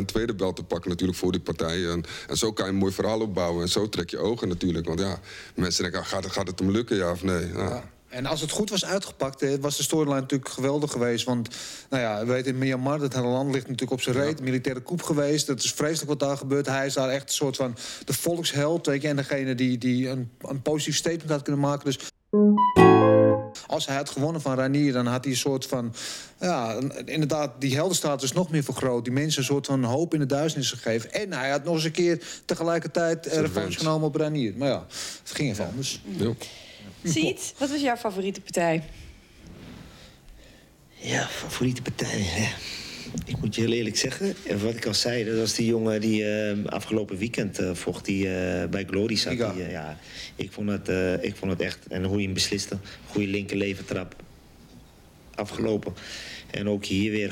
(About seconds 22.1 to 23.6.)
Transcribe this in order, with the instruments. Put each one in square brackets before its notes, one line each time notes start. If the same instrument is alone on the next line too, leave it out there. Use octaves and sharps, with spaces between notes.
[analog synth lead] G#3
B5
[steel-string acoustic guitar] A2 C#4 G#5 [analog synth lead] F#4
[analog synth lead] C5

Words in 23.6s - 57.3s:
als hij had gewonnen van Ranier, dan had hij een soort van... Ja, inderdaad, die heldenstatus nog meer vergroot. Die mensen een soort van hoop in de duisternis gegeven. En hij had nog eens een keer tegelijkertijd revanche genomen op Ranier. Maar ja, het ging even anders. Ja. Ziet, wat was jouw favoriete partij? Ja, favoriete partij. Hè. Ik moet je heel eerlijk zeggen, en wat ik al zei, dat was die jongen die eh, afgelopen weekend eh, vocht, die eh, bij Glory zat. Die, ja, ik vond, het, ik vond het echt, en hoe hij hem besliste, goede linker levertrap. Afgelopen. En ook hier weer